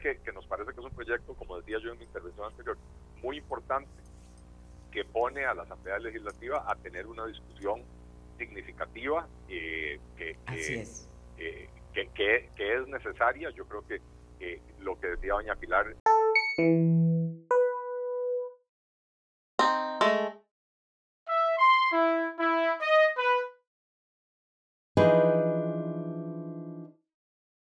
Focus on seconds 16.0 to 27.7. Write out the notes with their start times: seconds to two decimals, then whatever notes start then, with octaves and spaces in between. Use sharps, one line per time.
16.06 A4
16.35 C#7
16.58 E3
17.51 B4
19.59 C4 D#4
20.01 G#3 A3
21.28 E5
21.58 C6
21.92 E4
22.39 E4
22.81 D#5
23.18 B4
24.97 E3 F3 D4 D#4 G#4 B4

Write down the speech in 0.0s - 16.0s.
que, nos parece que es un proyecto, como decía yo en mi intervención anterior, muy importante, que pone a la Asamblea Legislativa a tener una discusión significativa eh, que, eh, que, que, es necesaria. Yo creo que lo que decía doña Pilar